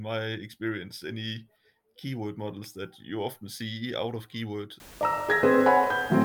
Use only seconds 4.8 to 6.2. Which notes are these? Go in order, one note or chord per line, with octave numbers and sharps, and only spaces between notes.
D5 A#5 E6
G#4 G#6 A#6
C4 G#4 B4 C5
C#5 F#5 G#5 B5
G6
A2 F#3 C4